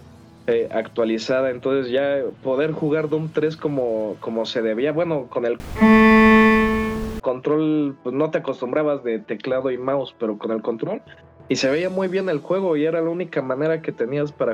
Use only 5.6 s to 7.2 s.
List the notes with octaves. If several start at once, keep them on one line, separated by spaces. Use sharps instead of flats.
A3